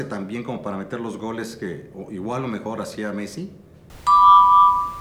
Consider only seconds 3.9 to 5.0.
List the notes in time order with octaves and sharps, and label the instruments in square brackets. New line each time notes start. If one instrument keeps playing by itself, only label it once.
[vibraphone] B5 D6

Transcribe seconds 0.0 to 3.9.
tan bien como para meter los goles que igual o mejor hacía Messi?